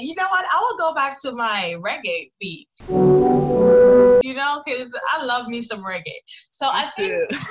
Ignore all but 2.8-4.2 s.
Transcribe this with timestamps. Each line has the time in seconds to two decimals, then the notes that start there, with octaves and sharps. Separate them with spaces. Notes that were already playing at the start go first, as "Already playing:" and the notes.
2.89 E2 D3 F#3 B3 F#4
3.19 E2 D3 G3 B3 G4
3.49 B2 F#3 A3 B4
3.80 B2 G3 B3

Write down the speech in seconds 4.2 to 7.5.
You know, because I love me some reggae. So me I think